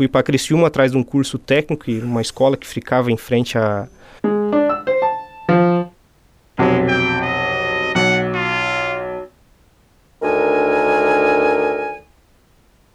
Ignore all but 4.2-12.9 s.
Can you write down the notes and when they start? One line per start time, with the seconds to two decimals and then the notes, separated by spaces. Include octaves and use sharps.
4.24 G#3
4.52 D4
4.69 E6
4.87 C5
5.02 A5
5.49 F3
6.58 F1 B1 G#3
6.88 G5
7.22 D#5
7.95 B1 F#5
8.35 F4
10.22 D2 D#3 D4 A#4 G#5